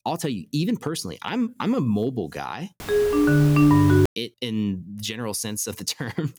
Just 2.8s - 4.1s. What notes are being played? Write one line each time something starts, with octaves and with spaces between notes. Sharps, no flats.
G#4
D4
D3
D4
G2
F#4